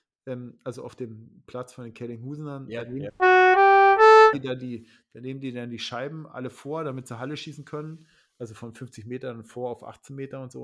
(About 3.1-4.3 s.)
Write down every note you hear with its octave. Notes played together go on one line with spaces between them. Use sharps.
F#4
G4
A4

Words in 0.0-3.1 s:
ähm, also auf dem Platz von den Kellinghusenern, ja, da, nehmen ja.